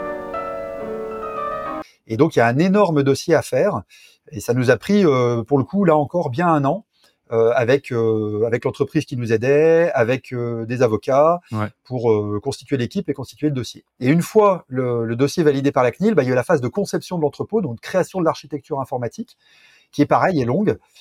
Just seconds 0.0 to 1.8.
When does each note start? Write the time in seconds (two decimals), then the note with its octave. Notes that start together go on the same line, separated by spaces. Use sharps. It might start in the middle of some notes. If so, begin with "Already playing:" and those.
Already playing: F#3 A#3 D4 D5 D6
0.34 E5 E6
0.77 F#3 A3 D4
1.11 E6
1.22 D#5 D#6
1.36 D5 D6
1.51 D#5 D#6
1.66 C4 D#4 C#5 C#6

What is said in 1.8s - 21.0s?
Et donc, il y a un énorme dossier à faire. Et ça nous a pris, euh, pour le coup, là encore, bien un an. Euh, avec avec l'entreprise qui nous aidait, avec des avocats pour constituer l'équipe et constituer le dossier. Et une fois le, le dossier validé par la CNIL, bah, il y a la phase de conception de l'entrepôt, donc création de l'architecture informatique, qui est pareil et longue,